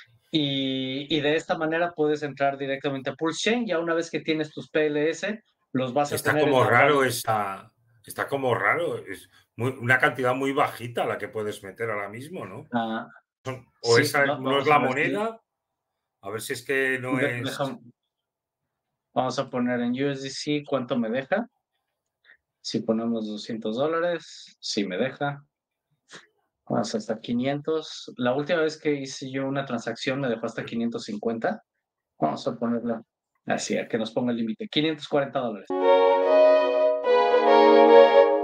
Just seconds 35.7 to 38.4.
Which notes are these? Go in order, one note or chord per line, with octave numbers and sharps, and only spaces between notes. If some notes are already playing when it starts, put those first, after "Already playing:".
Already playing: C#4 F#4
A#4 C#5
B4 D#5
A#3 D#4 G#4 B4
A#4 C#5
A#4 C#5